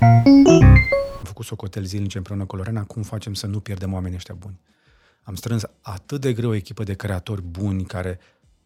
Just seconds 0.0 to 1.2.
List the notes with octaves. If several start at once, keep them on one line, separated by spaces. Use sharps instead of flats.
A#2 F5
C#4
E3 E4 F#4
C2 G2 C3
C7
C#5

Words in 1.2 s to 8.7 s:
făcut socotel zilnice împreună cu Lorena, cum facem să nu pierdem oamenii ăștia buni. Am strâns atât de greu o echipă de creatori buni care